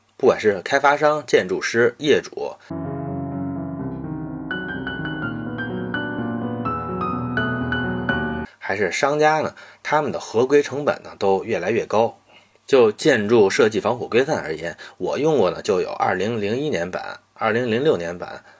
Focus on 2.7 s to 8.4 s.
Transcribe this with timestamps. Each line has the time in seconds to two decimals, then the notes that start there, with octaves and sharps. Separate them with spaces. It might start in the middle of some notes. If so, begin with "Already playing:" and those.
Already playing: F#2 E3
2.85 C#3
3.07 F#2
3.32 F#2
3.55 E3
3.79 C2
4.04 D#3
4.27 C3
4.51 F#3 F#6
4.68 G6
4.74 C2
4.87 F#6
4.99 D#3
5.05 F#6
5.22 A#2 F6
5.46 B3
5.58 G6
5.70 F#3
5.94 D4 F#6
6.18 A#2
6.41 B3
6.65 E2 E6
6.89 F#3
7.01 D#6
7.13 B2
7.37 A3 F#6
7.61 E2
7.72 F#6
7.84 F#3
8.09 D#2 F#6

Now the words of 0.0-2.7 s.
不管是开发商、建筑师、业主。